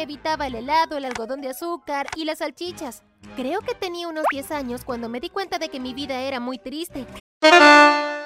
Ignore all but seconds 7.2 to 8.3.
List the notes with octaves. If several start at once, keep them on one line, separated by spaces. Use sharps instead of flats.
D#4
F4
D4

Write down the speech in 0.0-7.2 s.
evitaba el helado, el algodón de azúcar y las salchichas. Creo que tenía unos 10 años cuando me di cuenta de que mi vida era muy triste.